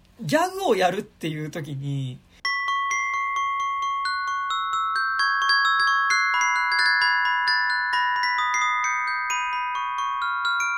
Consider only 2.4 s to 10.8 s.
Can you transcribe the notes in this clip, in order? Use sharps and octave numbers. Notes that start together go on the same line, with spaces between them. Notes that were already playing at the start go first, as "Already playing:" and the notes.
C#6 B6
C#6
C#6 C7
C#6
C#6
C#6
C#6
F#6
C#6
E6
E6
G6
C#6 G#6
C#6
G#6
E6
G#6
C#6
F#6 C7
B5
C7
F#6
G#6
F#6 A6
G#6
B5 G#6
B5
F#6 A6
F#6
B5 A#6
B5
B6
D#6
C7
D#6
G6 C#7
G6
B5 D#7
B5
C#6
C#6
F6
F6
D7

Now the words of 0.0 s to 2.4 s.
ギャグをやるっていう時に、